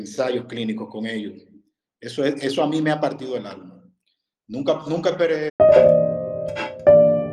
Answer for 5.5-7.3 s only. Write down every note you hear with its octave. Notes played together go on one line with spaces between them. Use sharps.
D#5
D5
C5
D5
D5